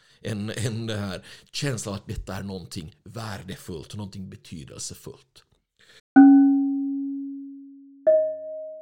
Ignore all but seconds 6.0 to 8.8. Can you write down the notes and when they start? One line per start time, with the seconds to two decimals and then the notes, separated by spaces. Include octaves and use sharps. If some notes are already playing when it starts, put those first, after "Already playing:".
6.16 C#4
8.07 D#5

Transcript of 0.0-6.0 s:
en, en det här känsla av att detta är någonting värdefullt, någonting betydelsefullt.